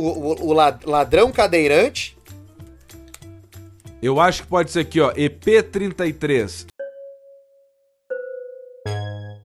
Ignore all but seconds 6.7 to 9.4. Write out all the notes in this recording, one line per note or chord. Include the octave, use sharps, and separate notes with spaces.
C#5
B4 C5
G#2 G#6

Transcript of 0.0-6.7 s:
o- o la- ladrão cadeirante. Eu acho que pode ser aqui, ó. EP33,